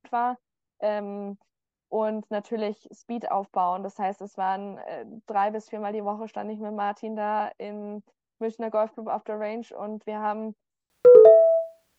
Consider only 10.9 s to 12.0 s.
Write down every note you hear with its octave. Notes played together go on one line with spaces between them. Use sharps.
B4
A4
E5